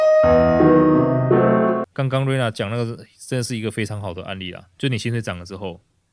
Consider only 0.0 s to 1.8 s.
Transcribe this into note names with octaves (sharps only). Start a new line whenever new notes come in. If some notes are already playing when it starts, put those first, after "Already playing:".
Already playing: D#5
E2
D#3 F#3 B3
C3
F#3 A3 C4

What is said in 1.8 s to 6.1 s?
刚刚瑞娜讲那个真的是一个非常好的案例啦，就你薪水涨了之后，